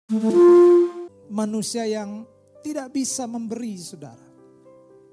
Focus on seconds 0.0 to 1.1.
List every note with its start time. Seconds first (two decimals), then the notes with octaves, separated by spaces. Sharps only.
0.10 A3
0.21 A3
0.32 F4